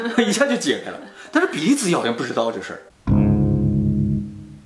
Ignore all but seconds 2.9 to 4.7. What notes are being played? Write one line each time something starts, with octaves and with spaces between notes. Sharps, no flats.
G1 C#2 G#2